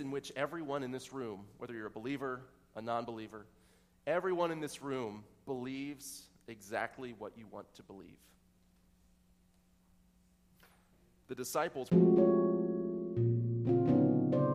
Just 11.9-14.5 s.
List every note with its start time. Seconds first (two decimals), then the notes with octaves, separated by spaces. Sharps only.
11.92 F3 G#3 A3 C4 F#4
12.16 E4 G4 A4 C#5
13.17 A#2
13.65 C#3 C4 F4
13.86 D3 F#3 B3 C#4 D#4
14.32 C#3 C5 D5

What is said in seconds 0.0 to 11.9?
in which everyone in this room, whether you're a believer, a non believer, everyone in this room believes exactly what you want to believe. The disciples